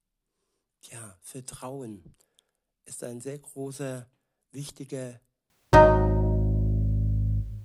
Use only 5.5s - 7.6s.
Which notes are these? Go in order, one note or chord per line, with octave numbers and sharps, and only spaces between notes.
G#1 F#3 D#4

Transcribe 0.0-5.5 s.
Ja, Vertrauen ist ein sehr großer, wichtiger